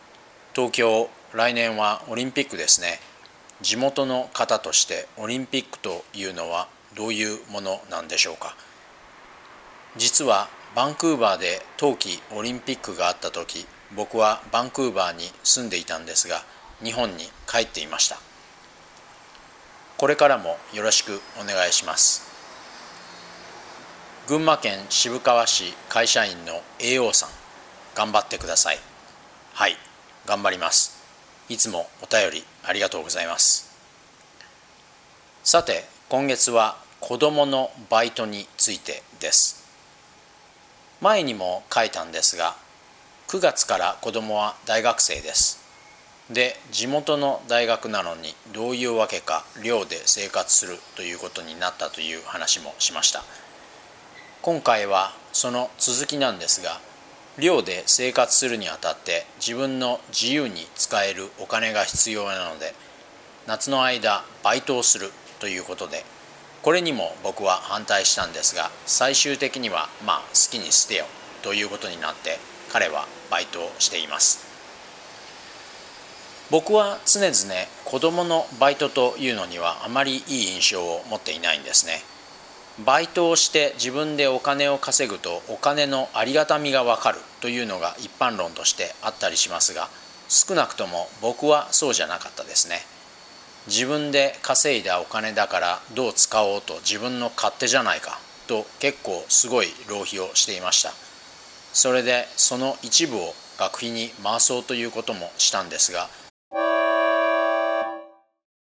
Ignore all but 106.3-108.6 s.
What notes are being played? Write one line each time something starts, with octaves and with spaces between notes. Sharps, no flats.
E4 C#5 D5 G5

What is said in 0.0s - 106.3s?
東京来年はオリンピックですね。地元の方としてオリンピックというのはどういうものなんでしょうか。実はバンクーバーで冬季オリンピックがあった時僕はバンクーバーに住んでいたんですが日本に帰っていました。これからもよろしくお願いします。群馬県渋川市会社員の AO さん 頑張ってください。はい頑張ります。いつもお便りありがとうございます。さて今月は子どものバイトについてです。前にも書いたんですが 9月から子どもは大学生です。で地元の大学なのにどういうわけか寮で生活するということになったという話もしました。今回はその続きなんですが寮で生活するにあたって自分の自由に使えるお金が必要なので夏の間バイトをするということでこれにも僕は反対したんですが最終的にはまあ好きに捨てよということになって彼はバイトをしています。僕は常々子供のバイトというのにはあまりいい印象を持っていないんですね。バイトをして自分でお金を稼ぐとお金のありがたみがわかるというのが一般論としてあったりしますが少なくとも僕はそうじゃなかったですね。自分で稼いだお金だからどう使おうと自分の勝手じゃないかと結構すごい浪費をしていました。それでその一部を学費に回そうということもしたんですが